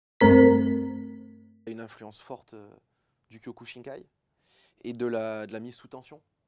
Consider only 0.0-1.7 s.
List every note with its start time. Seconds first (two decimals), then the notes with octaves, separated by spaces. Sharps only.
0.21 G2 A3 C4 A#4 B6